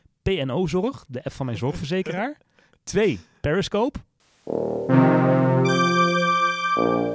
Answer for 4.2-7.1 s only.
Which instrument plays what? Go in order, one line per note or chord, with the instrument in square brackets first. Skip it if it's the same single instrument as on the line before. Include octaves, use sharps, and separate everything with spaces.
[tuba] D#1
[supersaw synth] C3 D#3 [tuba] F3
[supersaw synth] C3
D6 G6
[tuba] A#1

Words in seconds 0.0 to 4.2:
PNO-zorg, de app van mijn zorgverzekeraar. Twee, Periscope.